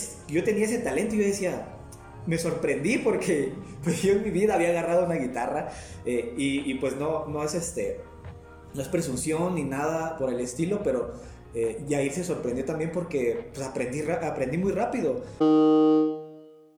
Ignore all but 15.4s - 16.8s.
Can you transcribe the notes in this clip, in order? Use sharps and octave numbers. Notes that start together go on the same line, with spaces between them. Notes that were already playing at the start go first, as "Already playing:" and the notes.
D#3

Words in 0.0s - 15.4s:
yo tenía ese talento y yo decía, me sorprendí porque pues yo en mi vida había agarrado una guitarra eh, y, y, pues no, no es este, no es presunción ni nada por el estilo, pero eh, Yair se sorprendió también porque pues, aprendí, aprendí muy rápido.